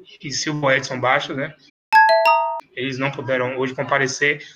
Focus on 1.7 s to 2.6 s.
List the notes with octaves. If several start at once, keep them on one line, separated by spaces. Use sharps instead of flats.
A5 G#6
E5
A#5 D#6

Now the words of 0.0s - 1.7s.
e Silvio Edson Baixo, né?